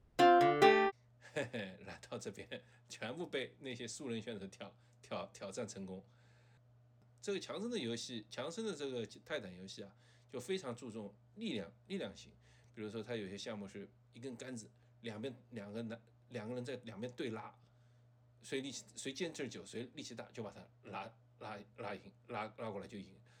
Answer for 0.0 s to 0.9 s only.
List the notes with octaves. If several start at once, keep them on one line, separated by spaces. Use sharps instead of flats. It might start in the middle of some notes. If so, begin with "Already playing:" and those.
C4 F4
D3
A3 G4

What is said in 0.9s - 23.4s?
嘿嘿，来到这边全部被那些素人选手挑挑挑战成功。这个强身的游戏，强身的这个泰坦游戏啊，就非常注重力量力量型。比如说，他有些项目是一根杆子，两边两个男两个人在两边对拉，谁力气谁坚持久，谁力气大就把他拉拉拉赢，拉拉过来就赢。